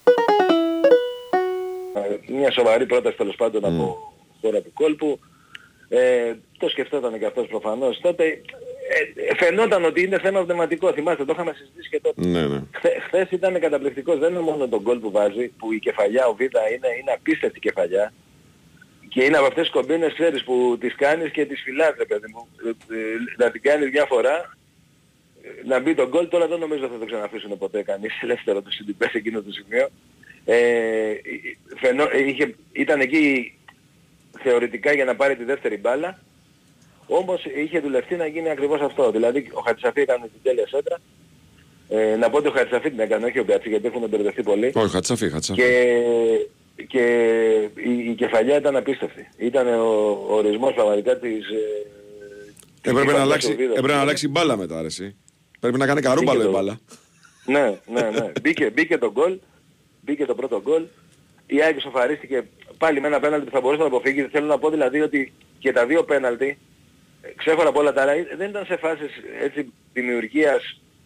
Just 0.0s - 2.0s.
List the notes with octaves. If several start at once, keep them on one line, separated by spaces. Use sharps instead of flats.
B4
A#4
G#4
F#4
E4
C#5
B4
F#4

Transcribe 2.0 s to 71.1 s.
μια σοβαρή πρόταση τέλος πάντων από χώρα του κόλπου. Ε, το σκεφτόταν και αυτός προφανώς. Τότε ε, ε, φαινόταν ότι είναι θέμα πνευματικό. Θυμάστε, το είχαμε συζητήσει και τότε. Ναι, ναι. Χθε, χθες ήταν καταπληκτικός. Δεν είναι μόνο τον γκολ που βάζει, που η κεφαλιά, ο Βίδα είναι, είναι απίστευτη κεφαλιά. Και είναι από αυτές τις κομπίνες, ξέρεις, που τις κάνεις και τις φυλάς, ρε παιδί μου. Ε, ε, Να την κάνεις μια φορά, ε, να μπει τον γκολ, τώρα δεν νομίζω θα το ξαναφήσουν ποτέ κανείς ελεύθερο το συντυπές σε εκείνο το σημείο. Ε, φαινό, ε, είχε, ήταν εκεί θεωρητικά για να πάρει τη δεύτερη μπάλα, όμως είχε δουλευτεί να γίνει ακριβώς αυτό. Δηλαδή ο Χατσαφή έκανε την τέλεια σέντρα. Ε, να πω ότι ο Χατσαφή την έκανε, όχι ο Γκάτσι, γιατί έχουν μπερδευτεί πολύ. Όχι, χατσαφή, χατσαφή. Και, και η, η κεφαλιά ήταν απίστευτη. Ήταν ο, ο ορισμός πραγματικά της... Ε, της Έπρεπε να, κεφαλιάς αλλάξει, του Βίδα. έπρεπε να αλλάξει μπάλα μετά, ρε, εσύ. Πρέπει να κάνει καρούμπαλο η το- μπάλα. Ναι, ναι, ναι. μπήκε, μπήκε το γκολ, μπήκε το πρώτο γκολ. Η ΑΕΚ σοφαρίστηκε πάλι με ένα πέναλτι που θα μπορούσε να το αποφύγει. Θέλω να πω δηλαδή ότι και τα δύο πέναλτι, ε, ξέχωρα από όλα τα άλλα, δεν ήταν σε φάσεις έτσι δημιουργίας